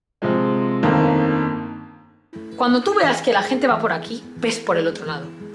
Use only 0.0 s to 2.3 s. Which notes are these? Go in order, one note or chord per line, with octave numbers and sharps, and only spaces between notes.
C3 F3 G#3
G1 F2 D#3 A#3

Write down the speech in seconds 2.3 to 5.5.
cuando tú veas que la gente va por aquí, ves por el otro lado.